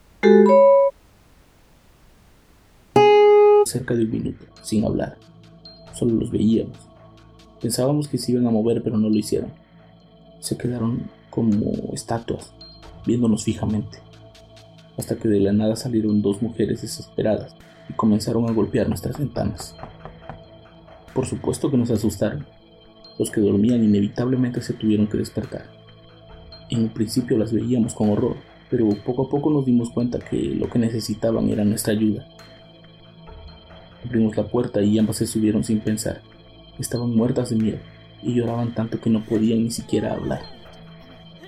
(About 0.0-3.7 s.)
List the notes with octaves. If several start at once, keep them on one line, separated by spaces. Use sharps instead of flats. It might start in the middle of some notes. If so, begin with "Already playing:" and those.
G#3 F#4 G4 A4
C#5 B5
G#4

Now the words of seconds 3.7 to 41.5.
cerca de un minuto, sin hablar. Solo los veíamos. Pensábamos que se iban a mover, pero no lo hicieron. Se quedaron como estatuas, viéndonos fijamente. Hasta que de la nada salieron dos mujeres desesperadas y comenzaron a golpear nuestras ventanas. Por supuesto que nos asustaron. Los que dormían inevitablemente se tuvieron que despertar. En un principio las veíamos con horror, pero poco a poco nos dimos cuenta que lo que necesitaban era nuestra ayuda. Abrimos la puerta y ambas se subieron sin pensar. Estaban muertas de miedo y lloraban tanto que no podían ni siquiera hablar.